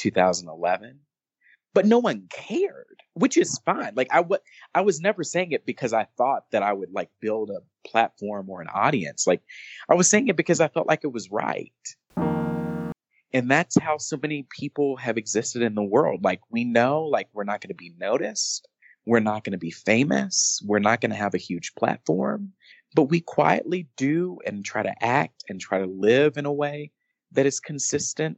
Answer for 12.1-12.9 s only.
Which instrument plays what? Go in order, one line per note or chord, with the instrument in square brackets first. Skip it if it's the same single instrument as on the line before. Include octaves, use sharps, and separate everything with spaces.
[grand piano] F2 D#3 A#3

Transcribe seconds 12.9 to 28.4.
And that's how so many people have existed in the world. Like we know, like we're not going to be noticed. We're not going to be famous. We're not going to have a huge platform, but we quietly do and try to act and try to live in a way that is consistent